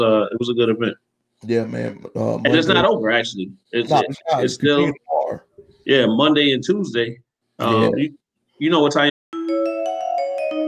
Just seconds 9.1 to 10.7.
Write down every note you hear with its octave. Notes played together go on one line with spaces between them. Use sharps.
E4
C#5
E5
F#5
F5
C#5
D#5
D#4